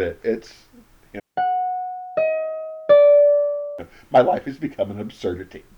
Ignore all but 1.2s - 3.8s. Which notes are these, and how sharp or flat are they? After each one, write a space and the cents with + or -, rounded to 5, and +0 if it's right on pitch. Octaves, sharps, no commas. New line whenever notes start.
F#5 -15
D#5 +30
D5 -15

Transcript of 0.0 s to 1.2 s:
it. It's you